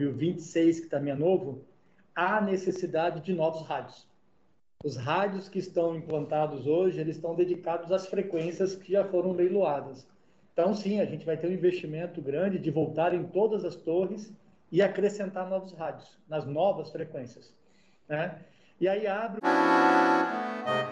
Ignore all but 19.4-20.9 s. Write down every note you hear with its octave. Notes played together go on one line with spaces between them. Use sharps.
F3 B3 C#4 D4 E4 F#4
A3 B3
G#2 C3 A3 D#5